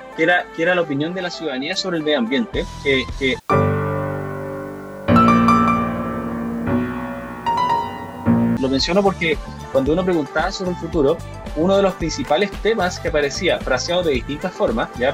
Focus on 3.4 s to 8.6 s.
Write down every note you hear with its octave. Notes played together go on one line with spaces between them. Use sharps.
G1 G2 D3 D6
A#1 A#2
E6
D6
D6
D6
B1 B2
A#5
B5
A#5
A#1 A#2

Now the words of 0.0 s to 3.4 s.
que era, que era la opinión de la ciudadanía sobre el medio ambiente, que, que,